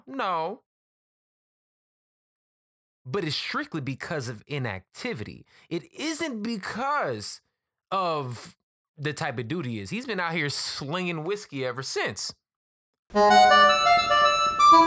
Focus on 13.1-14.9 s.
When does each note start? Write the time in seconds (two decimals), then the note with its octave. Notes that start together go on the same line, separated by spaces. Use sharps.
13.15 G#3
13.30 F#5
13.50 D5
13.69 E6
13.86 F5
13.98 E6
14.10 D5
14.25 E6
14.59 D6
14.72 E4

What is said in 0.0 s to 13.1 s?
No. But it's strictly because of inactivity. It isn't because of the type of dude he is. He's been out here slinging whiskey ever since.